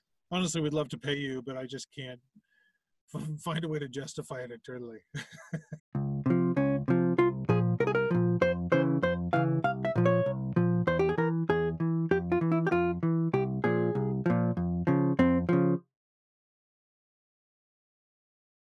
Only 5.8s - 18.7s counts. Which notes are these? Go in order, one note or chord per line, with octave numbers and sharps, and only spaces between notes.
C#2
C3 F3
C#2 C#4
C3 F3
C2 F4
A#2 F3 G#4
C2 A#4
G#4
A#4
A#2 F3
F2 C5
C#3 E3 C5
F2 C5
C#3 E3 F5
C2 F5
E5
A#2 F3
C#5
C2
A#2 F3
E2 C5
G4
G#4
E3 A#4
E2 G#4
E3
F2 G4
F4
E3
E4
G4
F2 F4
E3
C2 G4
A#2 F3 G#4
C2
A#2 F3
F2
C#3 F3
F2 C4
C#3 F3